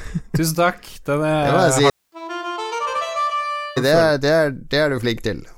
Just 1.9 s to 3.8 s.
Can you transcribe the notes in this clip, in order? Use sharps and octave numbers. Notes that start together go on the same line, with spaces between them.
E4
F4
F4
A4
A#4
D5
C5
D5
E5
D5
D5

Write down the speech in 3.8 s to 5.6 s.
Det, er- det, er, det er du flink til.